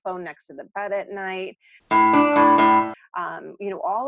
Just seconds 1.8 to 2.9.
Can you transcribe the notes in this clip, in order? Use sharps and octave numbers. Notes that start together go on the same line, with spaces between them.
A2
D4
A2
A2